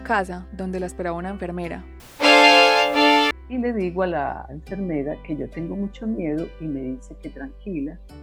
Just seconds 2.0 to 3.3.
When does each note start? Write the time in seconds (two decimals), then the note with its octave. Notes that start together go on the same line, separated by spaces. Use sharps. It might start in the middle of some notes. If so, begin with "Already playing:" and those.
2.20 D4 A4 C5 F5 G#5
2.92 D4 A4 D5 F5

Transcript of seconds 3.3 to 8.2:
Y le digo a la enfermera que yo tengo mucho miedo y me dice que tranquila.